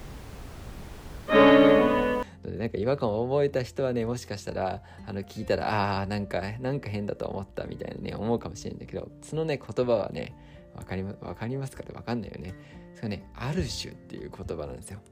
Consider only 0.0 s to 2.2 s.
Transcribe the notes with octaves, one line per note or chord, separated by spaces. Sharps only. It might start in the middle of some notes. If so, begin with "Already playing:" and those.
D3 G#3 C#4 C#5 D#5
B3